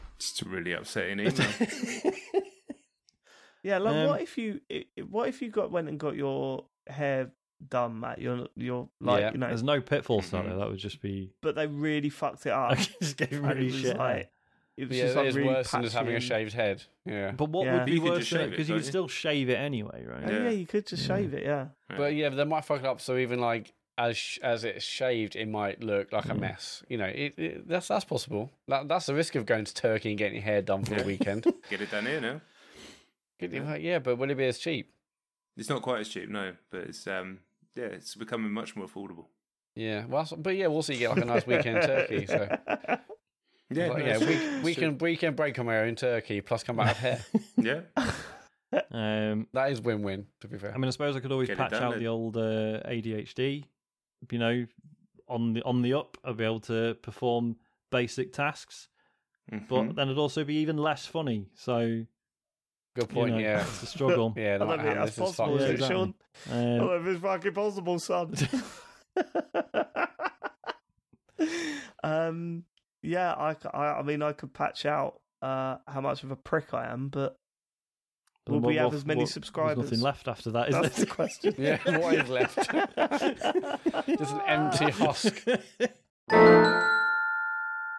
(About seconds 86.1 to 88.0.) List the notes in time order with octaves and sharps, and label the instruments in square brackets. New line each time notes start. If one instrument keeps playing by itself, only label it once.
[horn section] A#2 F3 A3 D#4 [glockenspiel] A5 A6
[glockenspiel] F#6
F6
F6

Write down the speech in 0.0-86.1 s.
It's a really upsetting email. Yeah, like Um, what if you what if you got went and got your hair done, Matt? You're you're like Yeah. you know, There's no pitfalls to that. That would just be. but they really fucked it up. Just gave him really shit. like it was Yeah, just like is really worse than just having a shaved head. Yeah. but what Yeah. would be You could worse just because you can't would still shave it anyway, right? Oh, yeah. Yeah. you could just shave it. Yeah, But yeah, they might fuck it up. So even like as sh- as it's shaved, it might look like a mess. You know, it, it, that's that's possible. That, that's the risk of going to Turkey and getting your hair done for the weekend. Get it done here now. yeah, but will it be as cheap? It's not quite as cheap, no, but it's um yeah, it's becoming much more affordable. Yeah, well, but yeah, we'll see. You get like a nice weekend in Turkey. So Yeah, like, no, yeah, we, we can we can break on our in Turkey plus come back with hair. Yeah, Um, That is win win. To be fair, I mean, I suppose I could always Get patch done out then. the old uh, ADHD. You know, on the on the up, I'd be able to perform basic tasks, Mhm. but then it'd also be even less funny. So good you point. know, yeah, it's a struggle. yeah. I no don't think that's this is possible, Yeah, is it, exactly. Sean? Um, Oh, if it's fucking possible, son. um, yeah, I, I mean, I could patch out uh, how much of a prick I am, but but will what- we have as many what- subscribers? There's nothing left after that, is That's there? the question. Yeah, what is left? Just an empty husk.